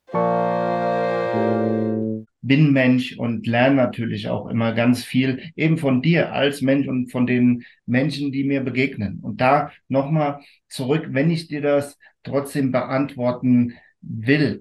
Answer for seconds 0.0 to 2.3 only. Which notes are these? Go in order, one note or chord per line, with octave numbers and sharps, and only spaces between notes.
A#2 F3 A#3 C5 A5 C#6
A2 F4 G4